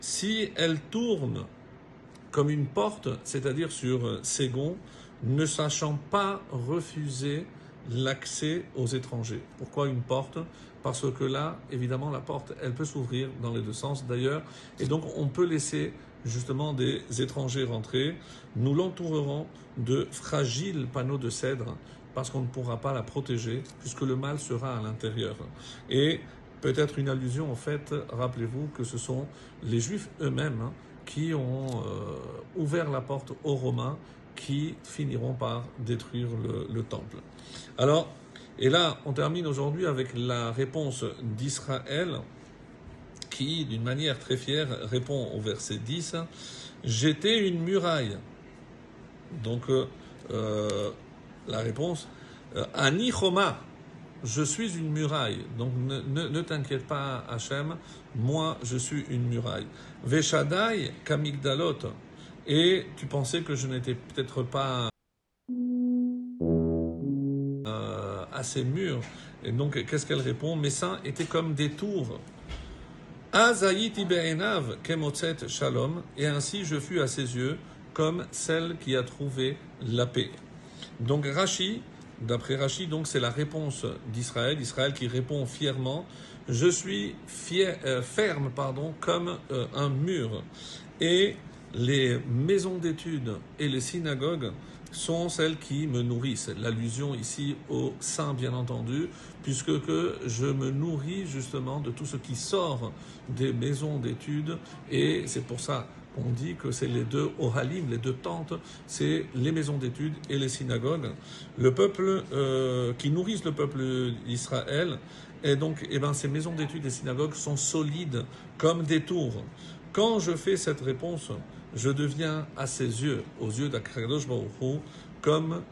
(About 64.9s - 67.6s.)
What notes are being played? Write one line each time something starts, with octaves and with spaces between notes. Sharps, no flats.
B3
E2
C#3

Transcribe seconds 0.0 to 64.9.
si elle tourne comme une porte, c'est-à-dire sur ses gonds, ne sachant pas refuser l'accès aux étrangers. Pourquoi une porte? Parce que là, évidemment, la porte, elle peut s'ouvrir dans les deux sens d'ailleurs, et donc on peut laisser justement des étrangers rentrer. Nous l'entourerons de fragiles panneaux de cèdre parce qu'on ne pourra pas la protéger puisque le mal sera à l'intérieur. Et peut-être une allusion, en fait, rappelez-vous que ce sont les Juifs eux-mêmes hein, qui ont euh, ouvert la porte aux Romains qui finiront par détruire le, le temple. Alors, et là, on termine aujourd'hui avec la réponse d'Israël qui, d'une manière très fière, répond au verset 10, J'étais une muraille. Donc, euh, la réponse, Ani Choma, je suis une muraille. Donc, ne, ne, ne t'inquiète pas, Hachem, moi, je suis une muraille. Veshadai kamigdalot, et tu pensais que je n'étais peut-être pas